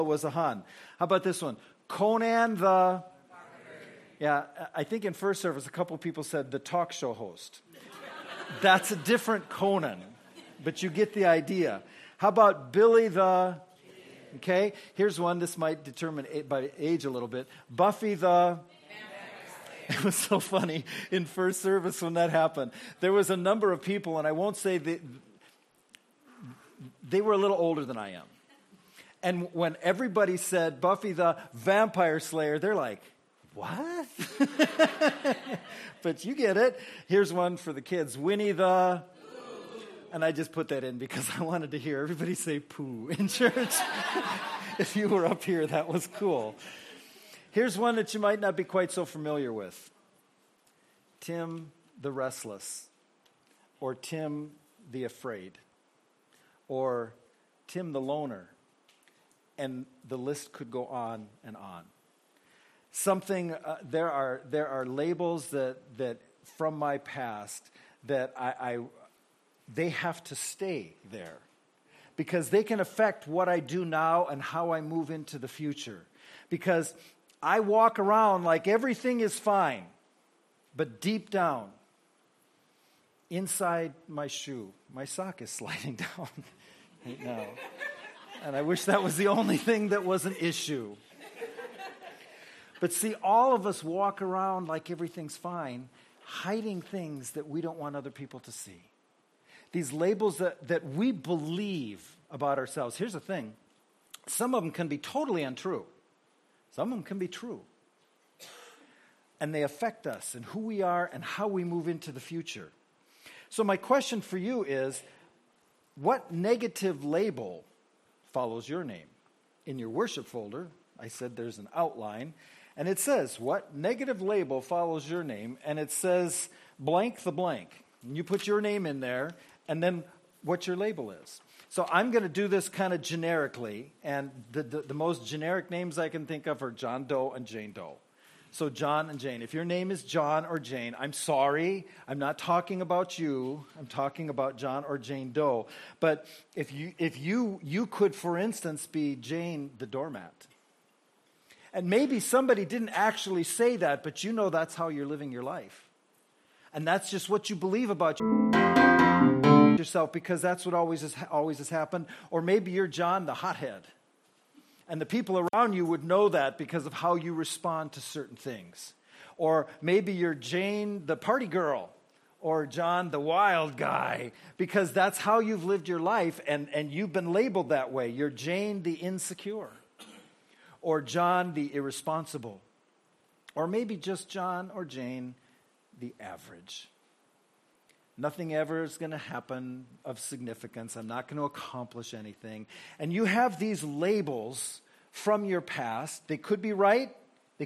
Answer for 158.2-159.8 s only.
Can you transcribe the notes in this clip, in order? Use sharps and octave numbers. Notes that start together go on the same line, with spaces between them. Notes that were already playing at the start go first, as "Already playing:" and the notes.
Already playing: E3 A3
C4
F2 F3 G4
F2 F3 C4
F2 F3 C4
C3
D3 A3